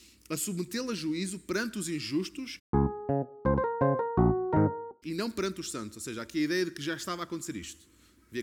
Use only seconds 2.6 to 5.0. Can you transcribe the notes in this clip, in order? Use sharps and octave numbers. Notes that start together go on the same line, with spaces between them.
C#2 G#4
C#3
C#2 C5
C5
A#4
C#3 C5
A#4
A#1 F#4
G#2 D#3 A#4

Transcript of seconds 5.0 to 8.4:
e não perante os santos. Ou seja, aqui a ideia de que já estava a acontecer isto. Havia